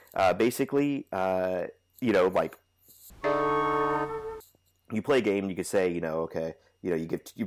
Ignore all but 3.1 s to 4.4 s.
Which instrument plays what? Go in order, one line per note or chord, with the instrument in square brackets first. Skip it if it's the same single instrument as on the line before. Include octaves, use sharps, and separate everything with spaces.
[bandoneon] D3 D#4 [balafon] G#4 D5 E5 [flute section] A4 [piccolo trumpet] C#6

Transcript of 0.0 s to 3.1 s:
Uh, basically, uh, you know, like